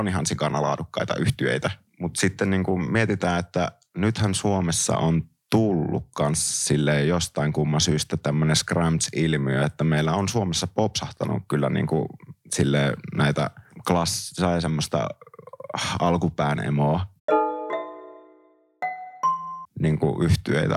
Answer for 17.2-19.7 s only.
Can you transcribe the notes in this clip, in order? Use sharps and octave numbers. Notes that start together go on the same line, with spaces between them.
D#4 A4 B4 D#5
F#4 E5
F#5
C6